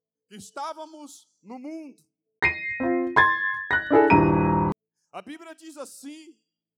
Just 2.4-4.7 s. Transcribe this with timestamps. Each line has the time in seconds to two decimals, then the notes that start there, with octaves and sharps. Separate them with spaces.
2.43 A#6 C7 D#7
2.80 C4 F4
3.16 C6 G#6 A6
3.71 F#6 A#6
3.90 D4 E4 G#4 A4
4.10 D#1 G2 E4 A#5 D#7